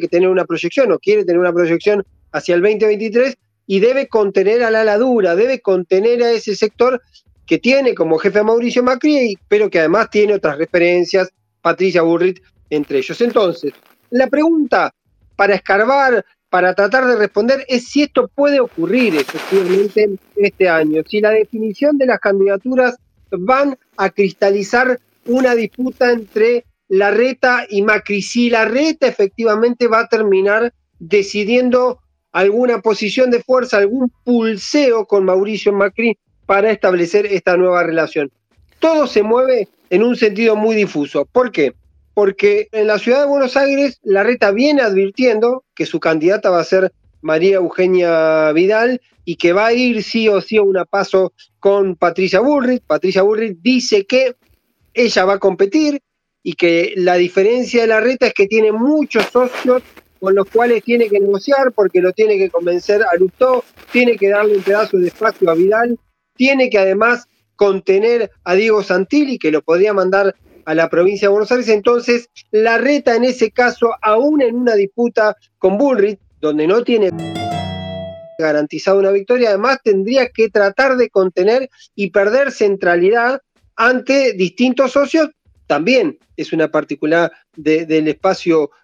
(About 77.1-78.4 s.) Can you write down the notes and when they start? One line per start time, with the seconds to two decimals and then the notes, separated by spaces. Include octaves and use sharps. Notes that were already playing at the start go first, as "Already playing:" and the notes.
Already playing: G#2 E3
77.19 E5
77.35 F5
77.51 F#2 D#3 E5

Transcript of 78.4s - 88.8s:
garantizada una victoria, además tendría que tratar de contener y perder centralidad ante distintos socios. También es una particular del espacio